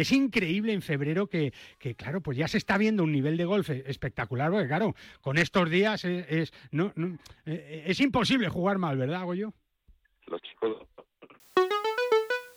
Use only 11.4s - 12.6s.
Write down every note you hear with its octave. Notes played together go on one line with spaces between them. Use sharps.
F#4
G#4
A4
B4
A4
B4